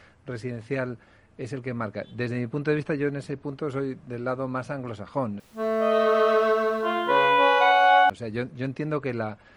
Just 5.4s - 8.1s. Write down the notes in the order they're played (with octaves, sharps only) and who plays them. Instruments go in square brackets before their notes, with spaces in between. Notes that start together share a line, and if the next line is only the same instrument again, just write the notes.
[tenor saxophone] A3
[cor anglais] D#5
F4
[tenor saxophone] C#3 [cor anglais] B4
[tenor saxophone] C#4
[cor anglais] F#5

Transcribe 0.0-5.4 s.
residencial es el que marca. Desde mi punto de vista, yo en ese punto soy del lado más anglosajón.